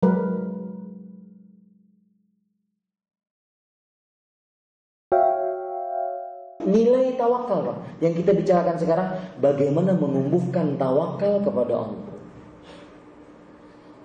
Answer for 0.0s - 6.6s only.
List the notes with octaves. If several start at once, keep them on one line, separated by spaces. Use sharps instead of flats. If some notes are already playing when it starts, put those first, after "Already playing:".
F#3 G#3 A#4 B4
F#4 C#5 E5 F5 G5